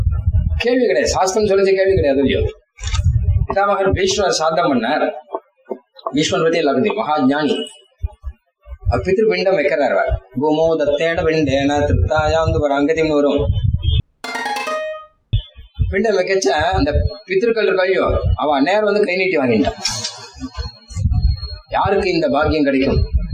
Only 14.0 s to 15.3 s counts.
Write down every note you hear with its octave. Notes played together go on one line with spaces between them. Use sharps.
F5
A#5
G#5
C5
D#5